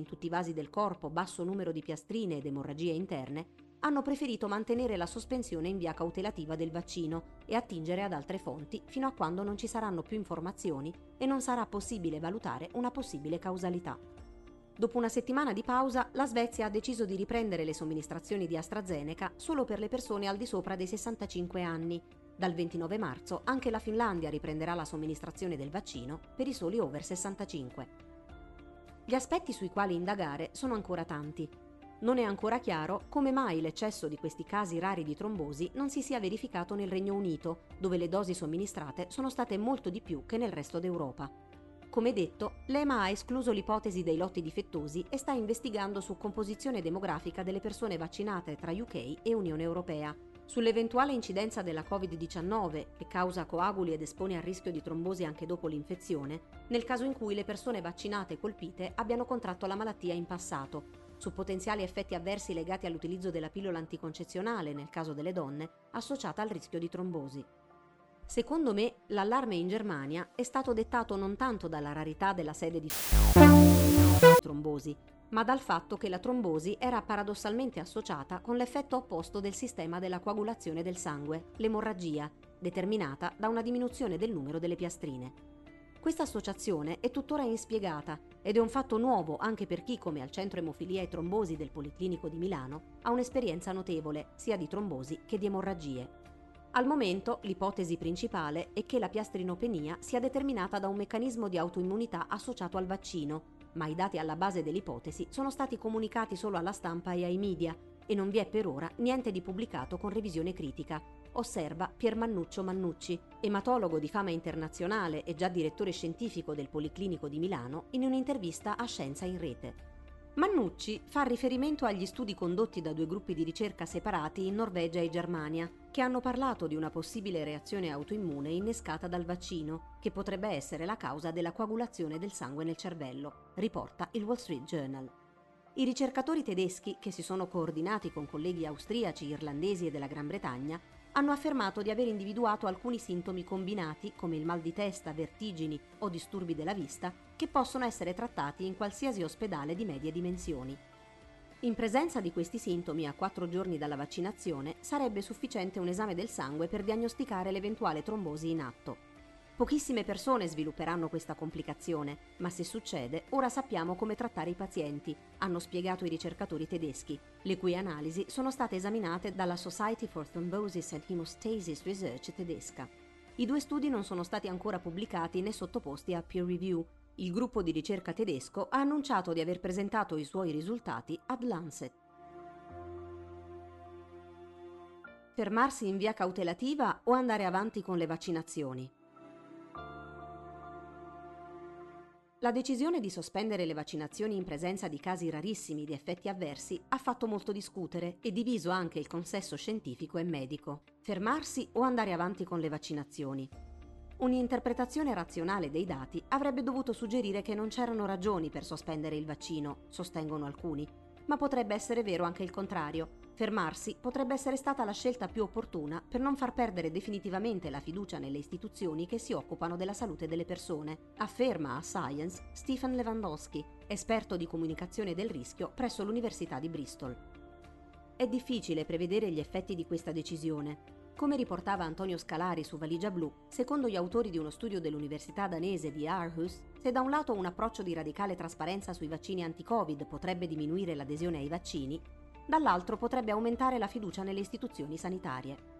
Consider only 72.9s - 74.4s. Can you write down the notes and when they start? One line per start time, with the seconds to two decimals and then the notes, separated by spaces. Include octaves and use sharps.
73.12 G#1
73.36 F2 F3 D4
73.97 F#2
74.23 E3 B4